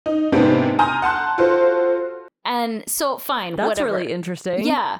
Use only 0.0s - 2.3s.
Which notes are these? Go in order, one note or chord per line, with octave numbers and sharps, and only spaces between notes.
D#4
G#2 C3 A#3 B3 D4 G4
G#5 A#5 C6 D#6 F6 G6
F#5 A5 C6 F#6
F4 F#4 A4 C5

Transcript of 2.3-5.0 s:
And so, fine, That's whatever. really interesting. Yeah.